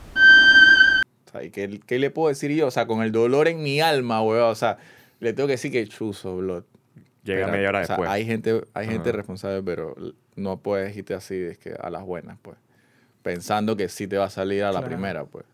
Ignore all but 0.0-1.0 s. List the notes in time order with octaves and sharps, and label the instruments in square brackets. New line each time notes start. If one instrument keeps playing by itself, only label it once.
[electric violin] G6